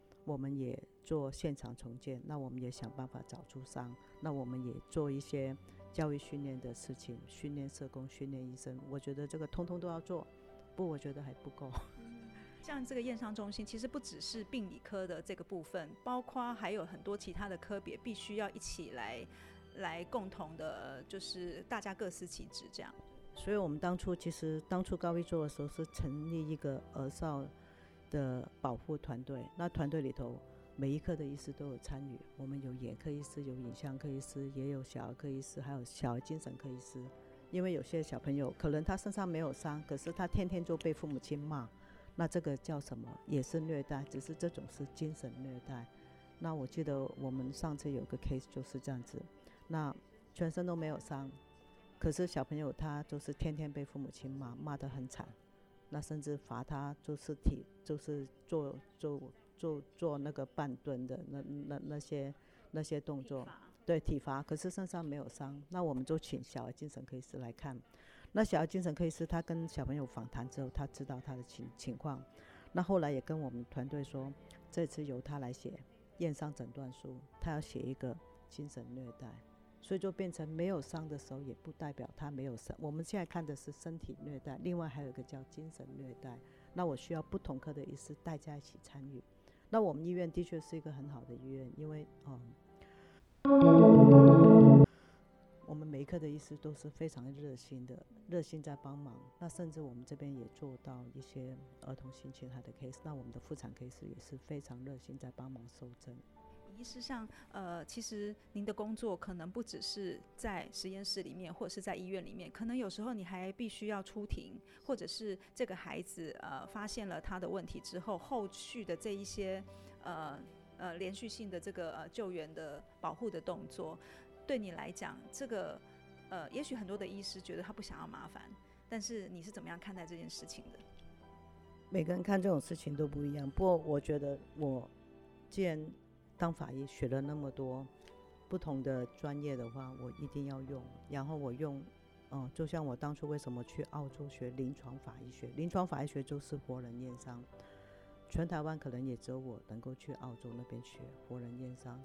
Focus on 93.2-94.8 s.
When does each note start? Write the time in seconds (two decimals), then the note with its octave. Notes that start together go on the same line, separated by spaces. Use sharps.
93.45 C#4
93.61 E3
93.79 A3
93.95 C#3
94.12 C#4
94.28 E3
94.44 A3
94.61 C#3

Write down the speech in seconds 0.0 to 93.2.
我们也做现场重建，那我们也想办法找出伤，那我们也做一些教育训练的事情，训练社工，训练医生。我觉得这个通通都要做，不，我觉得还不够。像这个验伤中心，其实不只是病理科的这个部分，包括还有很多其他的科别，必须要一起来来共同的，就是大家各司其职这样。所以我们当初其实当初高一做的时候，是成立一个儿少的保护团队。那团队里头每一科的医师都有参与，我们有眼科医师，有影像科医师，也有小儿科医师，还有小儿精神科医师。因为有些小朋友可能他身上没有伤，可是他天天就被父母亲骂。那这个叫什么？也是虐待，只是这种是精神虐待。那我记得我们上次有个 case 就是这样子，那全身都没有伤，可是小朋友他就是天天被父母亲骂，骂得很惨，那甚至罚他就是体就是做做做做那个半蹲的那那那些那些动作，对体罚，可是身上没有伤。那我们就请小儿精神科医师来看。那小儿精神科医师他跟小朋友访谈之后，他知道他的情情况，那后来也跟我们团队说，这次由他来写验伤诊断书，他要写一个精神虐待，所以就变成没有伤的时候，也不代表他没有伤。我们现在看的是身体虐待，另外还有一个叫精神虐待。那我需要不同科的医师大家一起参与。那我们医院的确是一个很好的医院，因为嗯。